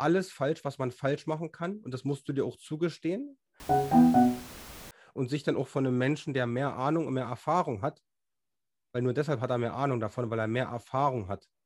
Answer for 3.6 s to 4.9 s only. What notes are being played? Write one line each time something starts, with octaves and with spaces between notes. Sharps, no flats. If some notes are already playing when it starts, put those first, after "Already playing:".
C#3 F#5
E3 B3 G5
B2 F#5